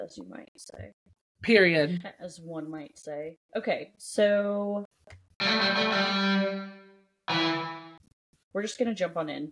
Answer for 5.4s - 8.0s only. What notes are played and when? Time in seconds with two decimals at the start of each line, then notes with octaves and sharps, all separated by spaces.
5.41 G3
5.46 A3
5.61 G3
5.77 A3
5.92 G3
7.30 E3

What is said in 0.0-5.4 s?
as you might say. Period. as one might say. Okay, so